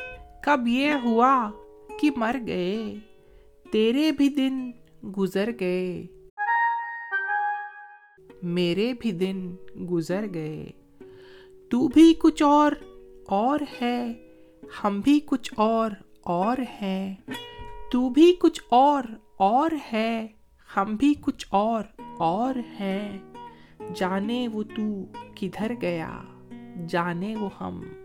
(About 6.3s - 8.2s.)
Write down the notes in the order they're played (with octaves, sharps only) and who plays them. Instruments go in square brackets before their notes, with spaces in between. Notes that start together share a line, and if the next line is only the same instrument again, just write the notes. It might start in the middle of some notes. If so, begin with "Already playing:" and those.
[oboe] G#5
A#5
G5
G#5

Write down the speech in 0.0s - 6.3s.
کب یہ ہوا کہ مر گئے تیرے بھی دن گزر گئے،